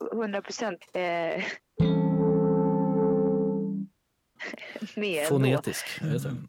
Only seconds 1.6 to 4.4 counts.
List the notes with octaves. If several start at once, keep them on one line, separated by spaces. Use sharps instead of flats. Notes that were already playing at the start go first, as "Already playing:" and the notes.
E3 G3 C4 C#4 A4